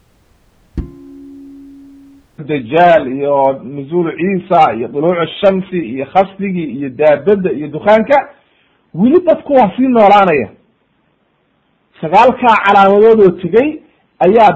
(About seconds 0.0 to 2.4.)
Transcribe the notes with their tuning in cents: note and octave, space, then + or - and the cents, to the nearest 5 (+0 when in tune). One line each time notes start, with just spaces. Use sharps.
C#4 +0 F4 -10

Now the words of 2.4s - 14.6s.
dajaal iyo nuzuulu ciisa iyo duluucu shamsi iyo khasdigii iyo daabadda iyo dukaanka weli dadku waa sii noolaanaya sagaalkaa calaamadood oo tegey ayaa